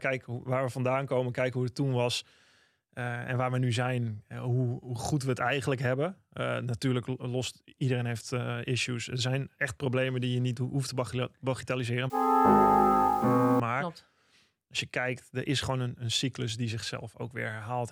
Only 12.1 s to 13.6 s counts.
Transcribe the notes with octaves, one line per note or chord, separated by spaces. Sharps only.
C4 G#4 A4
G#1 F#4
B2 C4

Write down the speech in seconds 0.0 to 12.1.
Kijk hoe, waar we vandaan komen. Kijk hoe het toen was. eh, en waar we nu zijn. eh, hoe, hoe goed we het eigenlijk hebben. Eh, natuurlijk lost iedereen heeft issues. Er zijn echt problemen die je niet ho- hoeft te bagatelliseren.